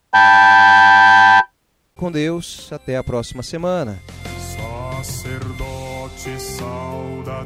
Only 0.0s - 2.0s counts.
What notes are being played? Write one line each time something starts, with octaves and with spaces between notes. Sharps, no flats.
G5 A5 B5 G6